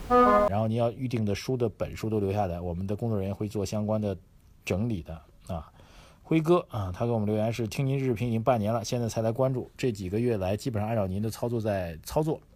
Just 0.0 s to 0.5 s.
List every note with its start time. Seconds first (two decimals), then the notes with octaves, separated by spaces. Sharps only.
0.10 B3
0.25 G#3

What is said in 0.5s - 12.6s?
然后您要预定的书的本书都留下来，我们的工作人员会做相关的整理的。啊，辉哥啊，他给我们留言是听您日评已经半年了，现在才来关注。这几个月来，基本上按照您的操作在操作